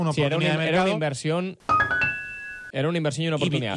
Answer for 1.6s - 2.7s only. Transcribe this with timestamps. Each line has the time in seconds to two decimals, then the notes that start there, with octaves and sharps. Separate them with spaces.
1.69 D#6
1.80 G#6
1.91 F#6
2.01 E7